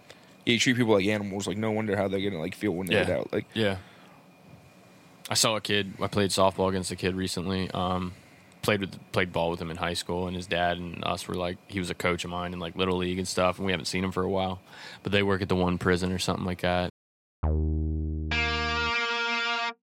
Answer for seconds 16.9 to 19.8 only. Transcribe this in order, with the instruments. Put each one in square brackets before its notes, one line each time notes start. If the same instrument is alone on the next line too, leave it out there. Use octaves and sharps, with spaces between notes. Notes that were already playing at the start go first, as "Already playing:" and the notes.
[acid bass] D#2
[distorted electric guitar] A#3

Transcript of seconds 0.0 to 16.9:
you treat people like animals. Like, no wonder how they're gonna like feel when they Yeah. get out. Like, Yeah. I saw a kid. I played softball against a kid recently. Um, played with played ball with him in high school, and his dad and us were like, he was a coach of mine in like little league and stuff, and we haven't seen him for a while. But they work at the one prison or something like that.